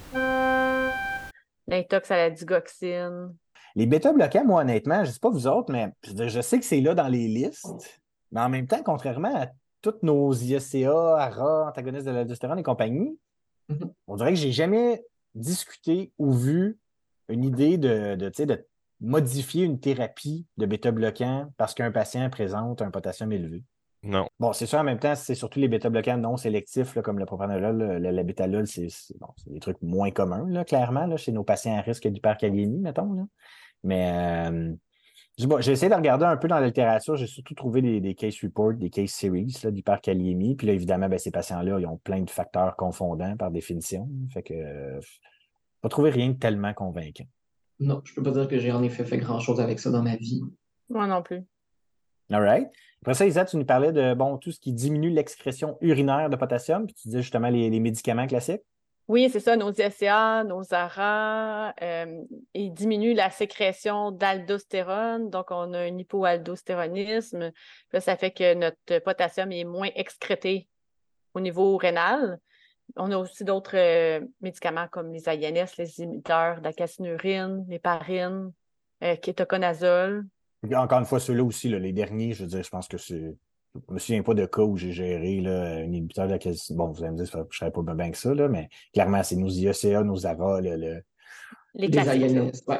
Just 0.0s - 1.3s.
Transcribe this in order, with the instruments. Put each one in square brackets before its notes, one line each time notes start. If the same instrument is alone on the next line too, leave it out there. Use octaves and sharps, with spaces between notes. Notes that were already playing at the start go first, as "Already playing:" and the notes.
[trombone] C4 [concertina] G5